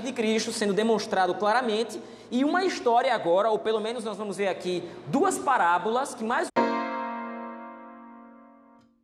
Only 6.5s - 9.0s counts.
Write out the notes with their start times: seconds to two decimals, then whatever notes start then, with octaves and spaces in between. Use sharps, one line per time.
6.56 A#3 C#4 E4 A#4 C5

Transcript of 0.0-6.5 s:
de Cristo sendo demonstrado claramente, e uma história agora, ou pelo menos nós vamos ver aqui duas parábolas que mais